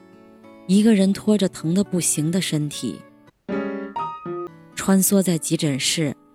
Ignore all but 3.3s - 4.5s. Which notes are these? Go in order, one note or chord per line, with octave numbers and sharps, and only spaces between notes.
G3 G#3 C#4
A#5 D#6
F3